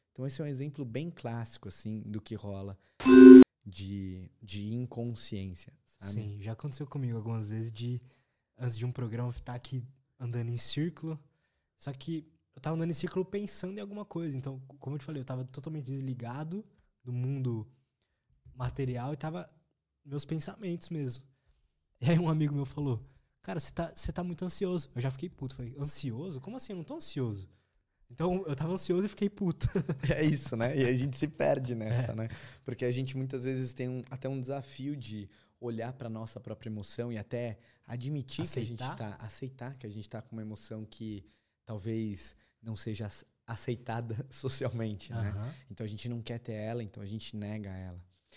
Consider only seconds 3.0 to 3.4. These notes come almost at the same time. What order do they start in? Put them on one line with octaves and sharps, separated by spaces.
C4 F#4 G4